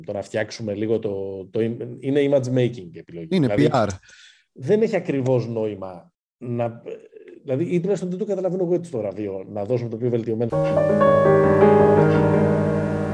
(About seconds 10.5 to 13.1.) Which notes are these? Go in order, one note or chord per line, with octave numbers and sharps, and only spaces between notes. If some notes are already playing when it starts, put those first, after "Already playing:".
D#3 C#5
G2
D5
G#3
C#5
G#1
D#3 G4
G2
G#3 G#4
G#1
D#3 A#4
G2
G#3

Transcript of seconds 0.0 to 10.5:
Το να φτιάξουμε λίγο το... το είναι image making επιλογή. Είναι δηλαδή, PR. δεν έχει ακριβώς νόημα να... Δηλαδή, ή τουλάχιστον δεν το καταλαβαίνω εγώ έτσι το βραβείο, να δώσουμε το πιο βελτιωμένο